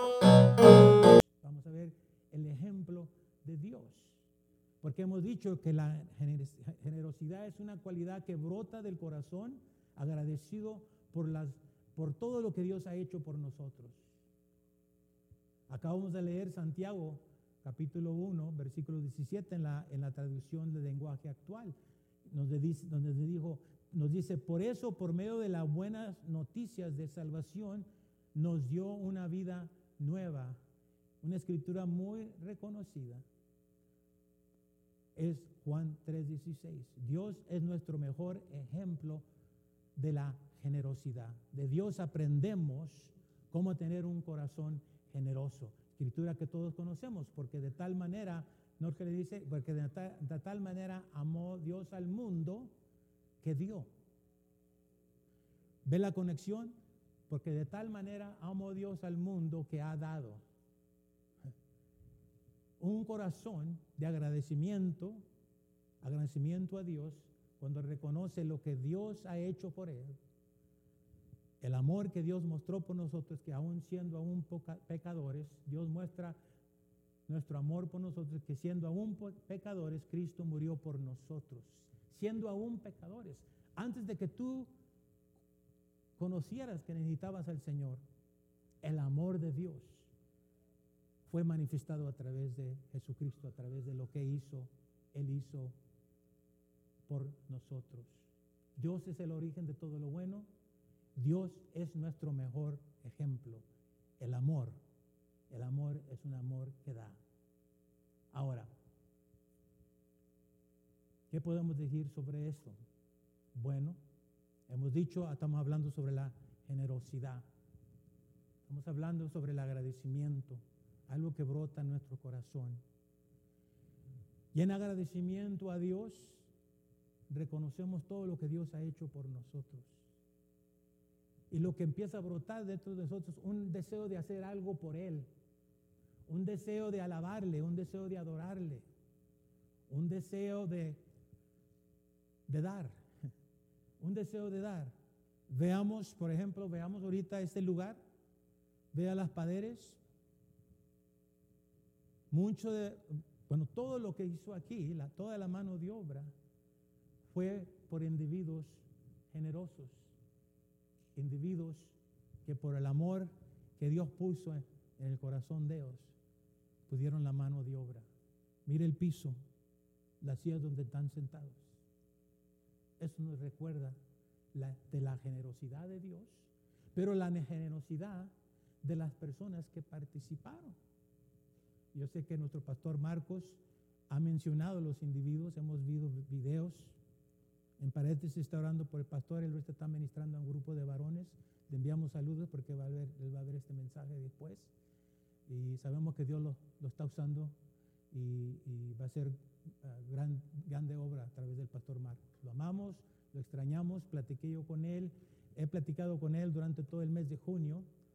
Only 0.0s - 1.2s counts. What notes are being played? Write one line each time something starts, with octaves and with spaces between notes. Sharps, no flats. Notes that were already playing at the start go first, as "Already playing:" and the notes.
Already playing: B3
B2 F#3
A#3
B2 F#3 G#3
A#2 F3